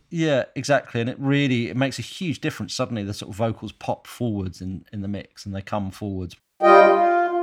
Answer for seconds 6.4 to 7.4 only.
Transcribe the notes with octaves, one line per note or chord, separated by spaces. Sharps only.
G3 F4 D#5 G5
F4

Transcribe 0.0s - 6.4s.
Yeah, exactly. And it really it makes a huge difference. Suddenly, the sort of vocals pop forwards in in the mix, and they come forwards